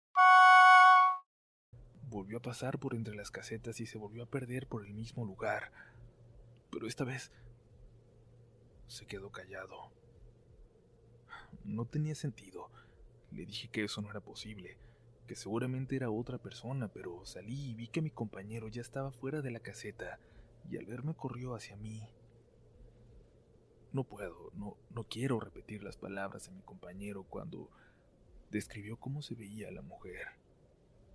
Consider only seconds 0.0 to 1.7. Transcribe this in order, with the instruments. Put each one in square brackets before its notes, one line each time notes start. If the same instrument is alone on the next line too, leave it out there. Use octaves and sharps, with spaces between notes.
[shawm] F#5 [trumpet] C#6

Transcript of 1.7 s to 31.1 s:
Volvió a pasar por entre las casetas y se volvió a perder por el mismo lugar. Pero esta vez se quedó callado. No tenía sentido. Le dije que eso no era posible, que seguramente era otra persona, pero salí y vi que mi compañero ya estaba fuera de la caseta y al verme corrió hacia mí. No puedo, no, no quiero repetir las palabras de mi compañero cuando describió cómo se veía la mujer.